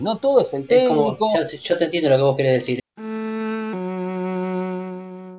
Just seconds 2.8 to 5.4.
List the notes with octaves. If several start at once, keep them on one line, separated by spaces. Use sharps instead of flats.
A3
F#3